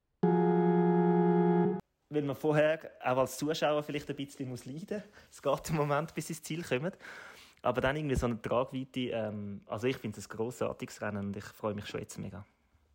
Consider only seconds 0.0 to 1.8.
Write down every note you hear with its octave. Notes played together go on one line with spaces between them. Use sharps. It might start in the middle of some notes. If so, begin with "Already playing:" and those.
F3 F#3 G#4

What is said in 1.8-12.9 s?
weil man vorher auch als Zuschauer vielleicht ein bisschen leiden muss. Es geht im Moment, bis ins Ziel kommt. Aber dann irgendwie so eine Tragweite, ähm, also ich finde es ein grossartiges Rennen und ich freue mich schon jetzt mega.